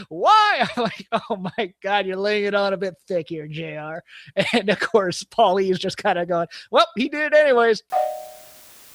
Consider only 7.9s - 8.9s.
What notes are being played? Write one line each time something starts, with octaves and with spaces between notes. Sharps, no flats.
D5 D#5 F5 F#5